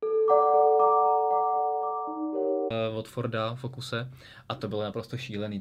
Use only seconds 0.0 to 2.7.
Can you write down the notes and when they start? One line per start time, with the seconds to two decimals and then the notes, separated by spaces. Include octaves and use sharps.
0.03 A4
0.28 D5 F#5 A#5 D6
0.54 A4
0.79 D5 F#5 A#5 D6
1.05 A4
1.31 D5 F#5 A#5 D6
1.56 A4
1.81 D5 F#5 A#5 D6
2.07 D#4
2.33 G4 A#4 C#5 F#5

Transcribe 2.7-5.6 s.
uh, od Forda Focuse a to bylo naprosto šílený.